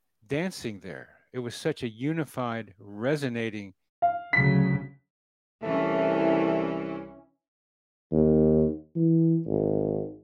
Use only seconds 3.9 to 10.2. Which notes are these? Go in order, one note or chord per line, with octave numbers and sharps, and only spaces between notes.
F5
D2 C#3 F#3 B6
C2 E3 A3 C#4
D#2
E3
G#1